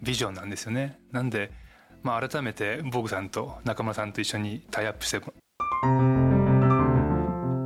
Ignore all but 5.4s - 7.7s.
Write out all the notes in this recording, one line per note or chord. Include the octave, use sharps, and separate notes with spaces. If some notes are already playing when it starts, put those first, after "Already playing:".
D6
C6
C3 A#5
C3
F1
G3
C3
C3 E6
D6
D2 C6
D2
F3
F3
C3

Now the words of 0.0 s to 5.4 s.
ビジョンなんですよね。なんで、まあ、改めてボグさんと中村さんと一緒にタイアップして